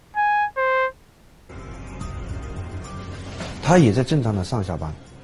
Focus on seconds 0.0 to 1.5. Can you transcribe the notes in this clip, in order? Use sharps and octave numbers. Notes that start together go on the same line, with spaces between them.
G#5
C5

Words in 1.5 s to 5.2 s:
他也在正常的上下班。